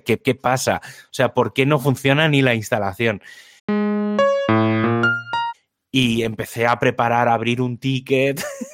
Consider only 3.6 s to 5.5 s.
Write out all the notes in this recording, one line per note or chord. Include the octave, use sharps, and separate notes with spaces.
G#3
C#5
A2
A#2
F6
A#5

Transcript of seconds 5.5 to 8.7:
y empecé a preparar, a abrir un ticket.